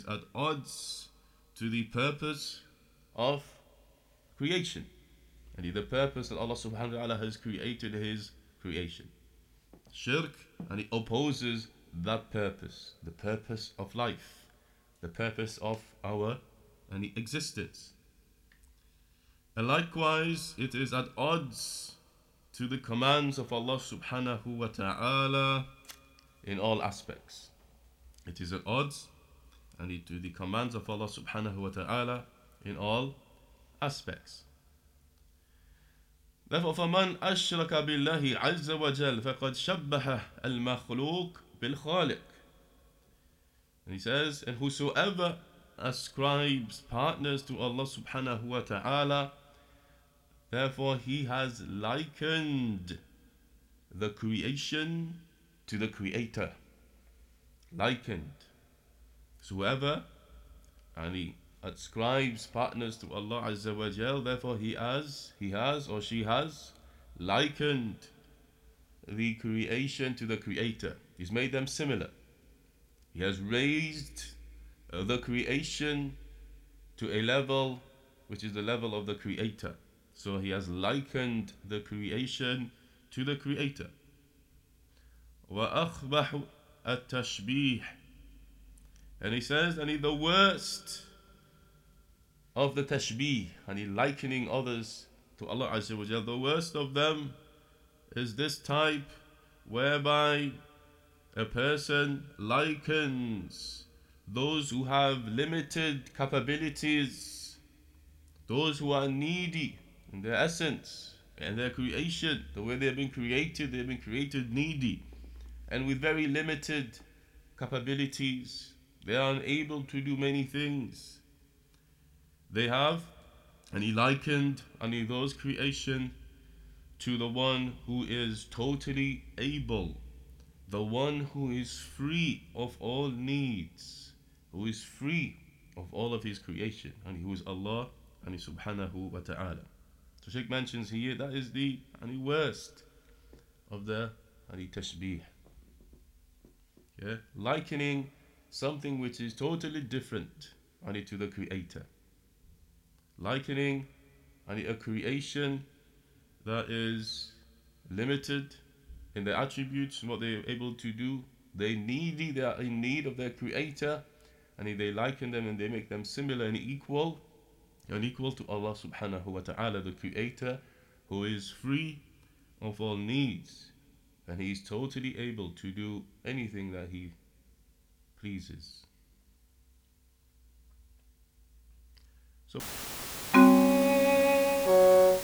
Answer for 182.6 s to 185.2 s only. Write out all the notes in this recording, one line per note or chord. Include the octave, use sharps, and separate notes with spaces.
G3 C4 C#4 F#4
F#3 C#5